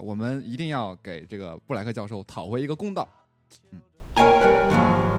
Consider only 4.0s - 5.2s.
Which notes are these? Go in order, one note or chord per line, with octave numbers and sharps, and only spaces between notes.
A#4 C#5 F5 G5 G#5 A#5
G3 A#4 B4
D#2 G#2 F3 F#3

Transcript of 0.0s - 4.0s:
我们一定要给这个布莱克教授讨回一个公道。嗯，